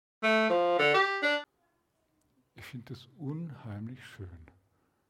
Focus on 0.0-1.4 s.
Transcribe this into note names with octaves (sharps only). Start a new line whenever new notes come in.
A3
F3
D3
G4
D4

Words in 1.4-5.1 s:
Ich finde es unheimlich schön.